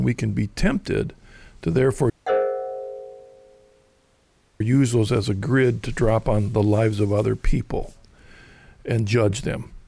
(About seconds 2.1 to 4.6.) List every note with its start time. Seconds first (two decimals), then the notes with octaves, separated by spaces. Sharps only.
2.26 G#4 A#4 C5 D#5 E5 F#5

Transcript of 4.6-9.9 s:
use those as a grid to drop on the lives of other people and judge them.